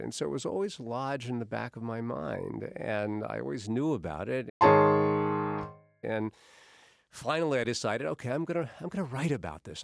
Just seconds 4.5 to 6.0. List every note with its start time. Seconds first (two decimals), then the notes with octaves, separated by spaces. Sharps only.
4.61 G#2 D#3 G#4 C#5 A5 C6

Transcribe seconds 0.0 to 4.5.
And so it was always lodged in the back of my mind. And I always knew about it.